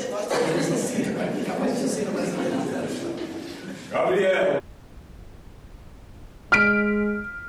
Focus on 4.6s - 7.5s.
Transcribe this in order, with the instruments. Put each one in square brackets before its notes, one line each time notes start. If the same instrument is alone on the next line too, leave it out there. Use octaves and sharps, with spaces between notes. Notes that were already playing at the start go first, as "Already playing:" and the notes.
[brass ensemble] G#3 [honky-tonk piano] F6 B6 D7